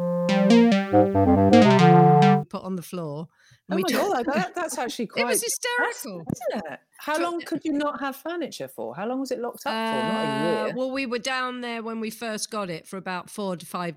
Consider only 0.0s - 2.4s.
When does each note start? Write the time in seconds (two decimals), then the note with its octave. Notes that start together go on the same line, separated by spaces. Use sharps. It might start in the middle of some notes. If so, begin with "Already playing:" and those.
Already playing: F3
0.29 G3
0.50 A#3
0.72 G3
0.93 G#2
1.15 G2
1.26 F2
1.36 G2
1.50 G#2 A#3
1.62 C3 G#3
1.70 G3
1.79 D3 F3
2.22 G3